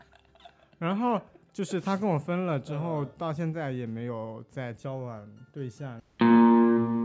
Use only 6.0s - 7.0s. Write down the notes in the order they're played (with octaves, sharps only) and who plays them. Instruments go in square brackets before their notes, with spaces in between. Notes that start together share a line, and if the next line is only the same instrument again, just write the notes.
[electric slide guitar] A#2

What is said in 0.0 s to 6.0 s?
然后就是他跟我分了之后，到现在也没有再交往对象。